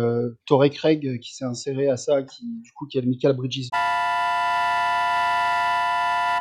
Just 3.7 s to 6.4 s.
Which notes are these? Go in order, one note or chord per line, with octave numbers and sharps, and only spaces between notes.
F5 A5 B5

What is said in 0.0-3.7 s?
Torrey Craig qui s'est inséré à ça, qui du coup qui a le Michael Bridges